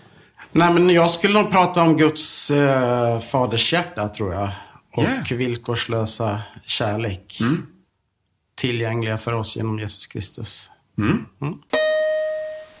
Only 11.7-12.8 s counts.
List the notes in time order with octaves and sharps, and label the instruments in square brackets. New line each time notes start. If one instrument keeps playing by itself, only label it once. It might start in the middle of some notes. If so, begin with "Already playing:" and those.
[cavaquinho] D#5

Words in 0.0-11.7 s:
Nej, men jag skulle nog prata om Guds eh, fadershjärta, tror jag. Och Yeah. villkorslösa kärlek. Tillgängliga för oss genom Jesus Kristus.